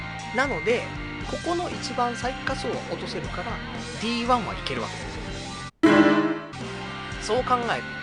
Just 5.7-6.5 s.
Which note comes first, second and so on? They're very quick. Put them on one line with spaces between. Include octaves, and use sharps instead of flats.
E4 G#3 D#3 D4